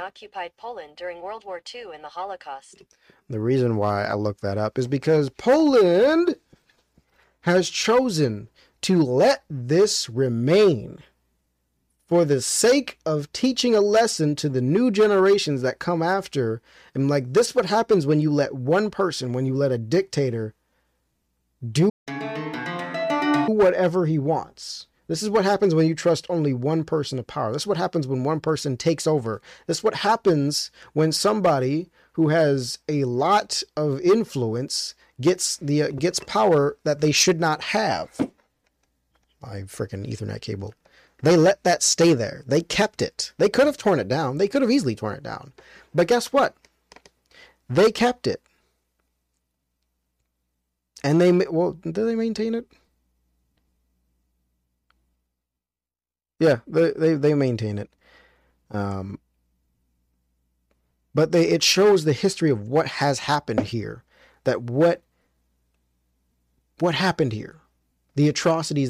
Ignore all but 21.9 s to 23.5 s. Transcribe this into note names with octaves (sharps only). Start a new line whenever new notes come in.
C#3
A3
D#3
B2
F3
F2
E5
D4
F#4
C#3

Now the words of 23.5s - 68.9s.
whatever he wants. This is what happens when you trust only one person of power. This is what happens when one person takes over. This is what happens when somebody who has a lot of influence gets the uh, gets power that they should not have. My freaking Ethernet cable. They let that stay there. They kept it. They could have torn it down. They could have easily torn it down. But guess what? They kept it. And they well, did they maintain it? Yeah, they they, they maintain it. Um, but they it shows the history of what has happened here. That what what happened here, the atrocities